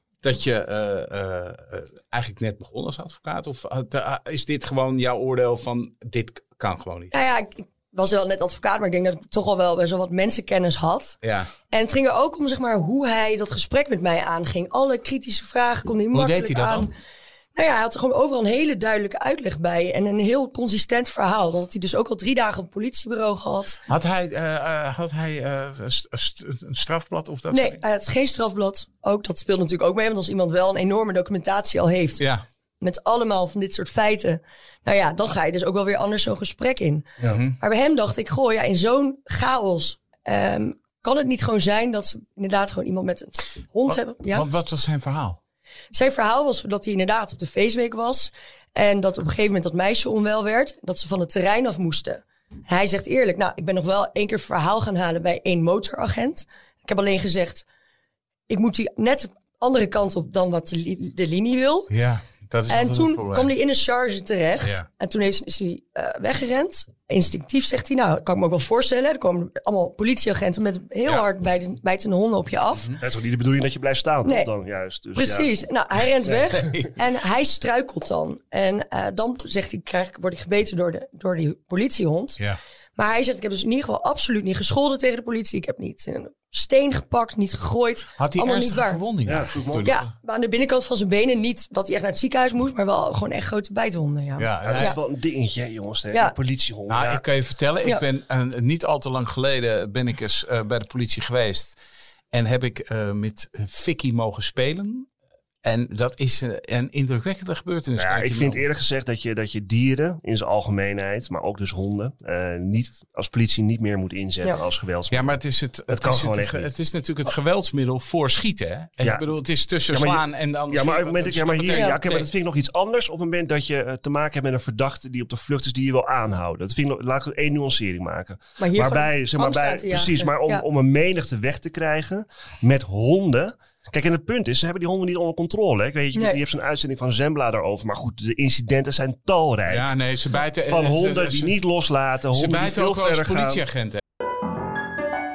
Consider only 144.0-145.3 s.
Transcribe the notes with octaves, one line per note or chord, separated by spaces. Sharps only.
B4
F2
F1
G#6
D4
F#5